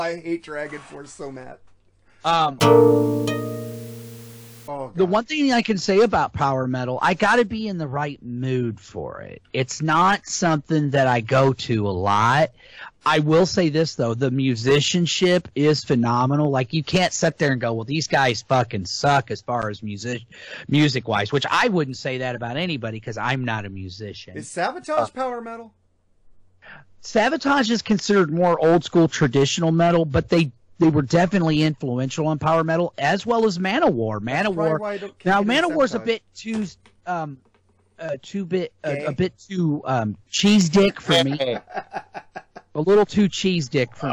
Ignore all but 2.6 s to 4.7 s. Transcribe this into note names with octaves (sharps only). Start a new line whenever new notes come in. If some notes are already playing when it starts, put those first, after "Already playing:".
A#2 A3 A#3 D4
D#5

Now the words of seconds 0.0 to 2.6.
I hate Dragon Force so mad. Um,